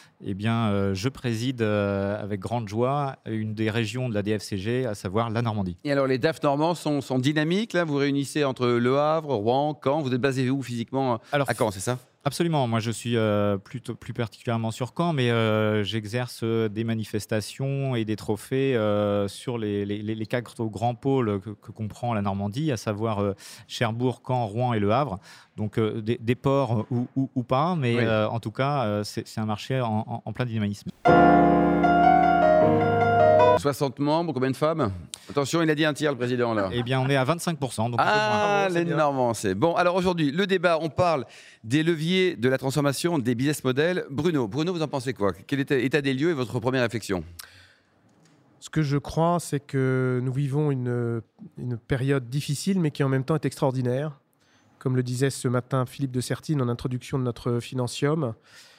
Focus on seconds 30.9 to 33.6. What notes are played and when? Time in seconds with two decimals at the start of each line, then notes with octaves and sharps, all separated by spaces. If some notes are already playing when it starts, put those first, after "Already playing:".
31.05 D2 D3 F3 G#3 B3 F5
31.83 F5
32.03 F#5
32.23 F5
32.42 D#5
32.61 G#2 D#3 A#3
32.81 F5
33.01 F5
33.20 D#5
33.39 B4